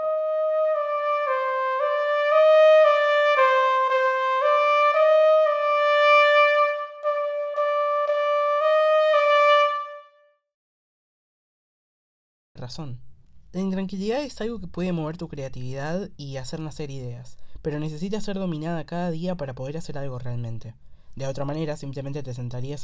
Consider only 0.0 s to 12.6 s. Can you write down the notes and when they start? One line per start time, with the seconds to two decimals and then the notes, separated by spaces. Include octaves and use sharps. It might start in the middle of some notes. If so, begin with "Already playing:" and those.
Already playing: D#5
0.75 D5
1.27 C5
1.80 D5
2.32 D#5
2.85 D5
3.37 C5
3.90 C5
4.42 D5
4.94 D#5
5.46 D5
7.04 D5
7.56 D5
8.08 D5
8.61 D#5
9.14 D5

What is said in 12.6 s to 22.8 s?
razón. La intranquilidad es algo que puede mover tu creatividad y hacer nacer ideas, pero necesita ser dominada cada día para poder hacer algo realmente. De otra manera, simplemente te sentarías